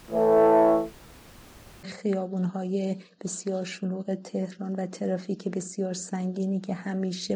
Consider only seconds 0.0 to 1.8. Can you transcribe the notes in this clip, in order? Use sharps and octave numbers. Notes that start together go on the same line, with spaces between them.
A2 E3 A3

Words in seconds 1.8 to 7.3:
خیابونهای بسیار شلوغ تهران و ترافیک بسیار سنگینی که همیشه